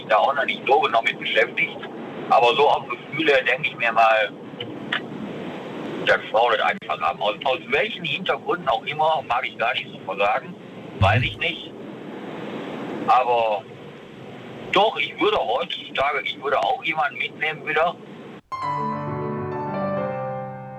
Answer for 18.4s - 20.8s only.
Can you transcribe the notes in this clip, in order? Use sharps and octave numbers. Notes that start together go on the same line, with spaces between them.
C6
D3 B5
A3
D3
B2
A3
B2
D3 A5
G3
D5
D3
C3 C5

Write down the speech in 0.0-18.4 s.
da auch noch nicht so genau mit beschäftigt. Aber so auf Gefühle denke ich mir mal, dass Frauen das einfach haben. Aus, aus welchen Hintergründen auch immer, mag ich gar nicht so sagen, weiß ich nicht. Aber doch, ich würde heutzutage, ich würde auch jemanden mitnehmen wieder,